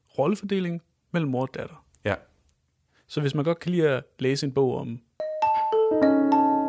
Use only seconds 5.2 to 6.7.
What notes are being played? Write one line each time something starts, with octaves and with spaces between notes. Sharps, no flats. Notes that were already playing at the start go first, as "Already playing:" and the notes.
Already playing: D#5
A5
A4
D#4
C#4 D#5
A5